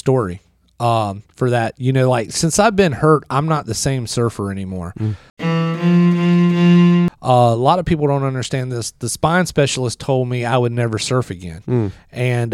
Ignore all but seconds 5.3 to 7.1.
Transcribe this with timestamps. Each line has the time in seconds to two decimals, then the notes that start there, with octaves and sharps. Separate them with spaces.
5.40 E3
5.78 F3
6.16 F3
6.54 F3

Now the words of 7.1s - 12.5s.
Uh, a lot of people don't understand this. The spine specialist told me I would never surf again, Mm. and